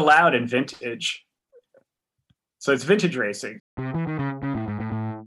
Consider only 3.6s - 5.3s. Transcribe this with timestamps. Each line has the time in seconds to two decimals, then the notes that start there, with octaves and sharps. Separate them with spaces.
3.78 C3
3.95 E3
4.07 D#3
4.19 C#3
4.43 C#3
4.55 A2
4.68 G#2
4.80 A2
4.92 A2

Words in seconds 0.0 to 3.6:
allowed in vintage. So it's vintage racing,